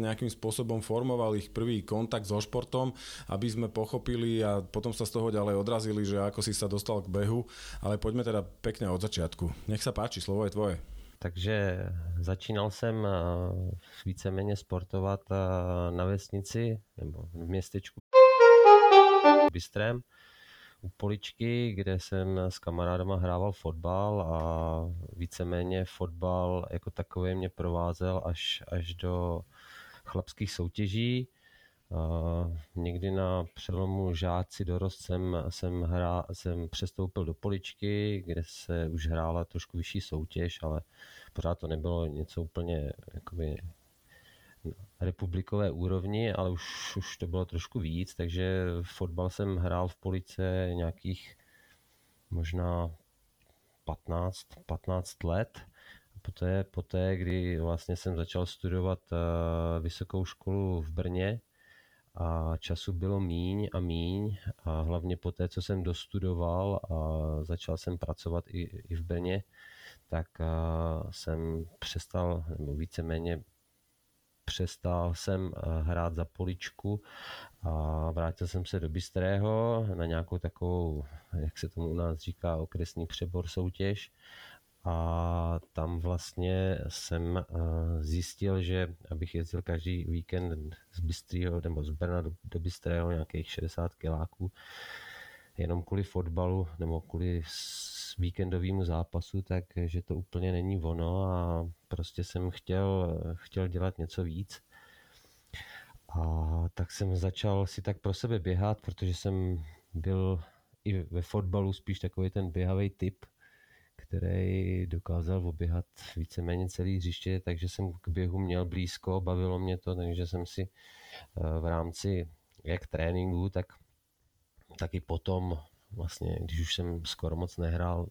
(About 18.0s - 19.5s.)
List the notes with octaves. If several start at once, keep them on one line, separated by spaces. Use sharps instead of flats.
C5
A#4
G#4
G4
D4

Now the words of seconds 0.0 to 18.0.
nejakým spôsobom formoval ich prvý kontakt so športom, aby sme pochopili a potom sa z toho ďalej odrazili, že ako si sa dostal k behu. Ale poďme teda pekne od začiatku. Nech sa páči, slovo je tvoje. Takže začínal jsem eh, víceméně sportovat eh, na vesnici nebo v městečku